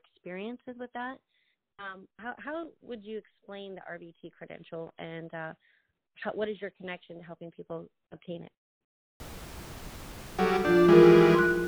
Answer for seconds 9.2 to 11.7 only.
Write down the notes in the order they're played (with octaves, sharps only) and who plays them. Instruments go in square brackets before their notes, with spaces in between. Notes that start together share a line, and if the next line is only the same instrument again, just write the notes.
[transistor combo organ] F#3 G3 [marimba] A4 F#5
[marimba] F3 F4 G6 [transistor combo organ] D4
[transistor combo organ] E3 G3 G#3 [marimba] F4 G#4 A#4
[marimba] C6 F#6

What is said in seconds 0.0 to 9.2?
experiences with that. Um, how, how would you explain the RBT credential and uh, how, what is your connection to helping people obtain it?